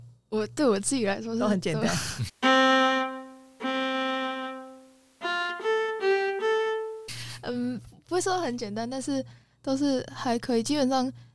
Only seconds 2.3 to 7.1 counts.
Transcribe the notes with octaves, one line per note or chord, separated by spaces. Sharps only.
C4
C4
F4
A4
G4
A4